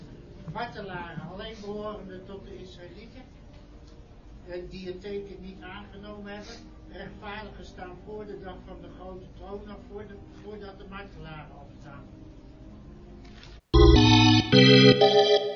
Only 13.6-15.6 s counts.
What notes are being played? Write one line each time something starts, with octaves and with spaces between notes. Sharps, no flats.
G1 C2 B2 E4 F4 G#4
A2 B3 D#4 F#5 A5
C3 G3 C4 G#4 B4
G#4 D5 E5 G5